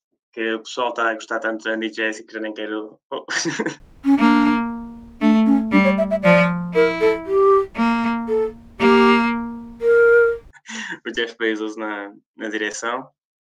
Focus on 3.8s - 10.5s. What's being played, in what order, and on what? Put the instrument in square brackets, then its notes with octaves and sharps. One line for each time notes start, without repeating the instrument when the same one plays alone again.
[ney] C#4
[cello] A#3 [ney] D4
[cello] A3 [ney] D4
[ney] C#4
[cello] G3 [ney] D4
[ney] C#5
E5
E5
[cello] F3 [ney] D5
[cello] E4 [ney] A#4
[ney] A4
G4
[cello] A#3
[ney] A4
[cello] A#3 [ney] G4
[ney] A#4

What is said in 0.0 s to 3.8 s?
que o pessoal está a gostar tanto do Andy Jassy que nem quero o,